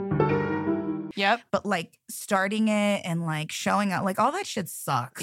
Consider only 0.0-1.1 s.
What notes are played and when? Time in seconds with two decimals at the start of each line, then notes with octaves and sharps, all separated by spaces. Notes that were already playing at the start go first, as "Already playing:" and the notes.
Already playing: G3
0.11 D2
0.20 A4
0.29 G2 A#4
0.48 D#3
0.66 G3 E4
0.85 D#3